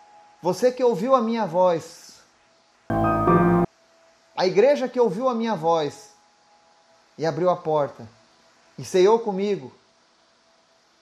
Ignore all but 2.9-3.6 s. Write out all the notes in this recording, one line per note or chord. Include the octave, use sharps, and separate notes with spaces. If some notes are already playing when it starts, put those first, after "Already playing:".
Already playing: A1 G6
D#6
F3 D6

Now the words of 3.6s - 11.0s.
a igreja que ouviu a minha voz e abriu a porta e ceiou comigo,